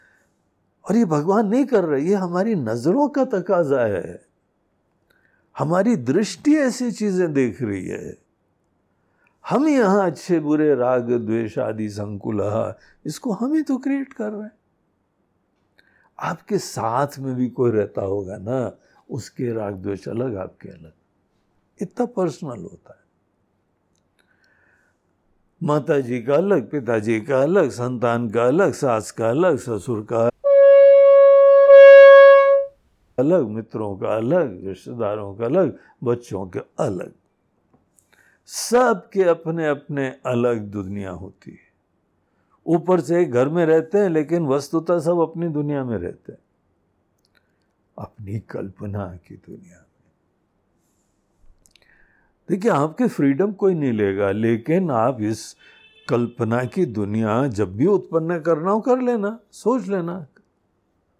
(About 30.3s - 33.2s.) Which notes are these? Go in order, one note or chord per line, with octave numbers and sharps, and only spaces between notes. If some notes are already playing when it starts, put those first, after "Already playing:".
C#5
C#5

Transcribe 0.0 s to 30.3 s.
और ये भगवान नहीं कर रहे, ये हमारी नज़रों का तकाजा है। हमारी दृष्टि ऐसी चीज़ें देख रही है। हम यहाँ अच्छे बुरे, राग, द्वेष आदि संकुल, इसको हम ही तो क्रिएट कर रहे हैं। आपके साथ में भी कोई रहता होगा ना, उसके राग, द्वेष अलग, आपके अलग। इतना पर्सनल होता है। माता जी का अलग, पिताजी का अलग, संतान का अलग, सास का अलग, ससुर का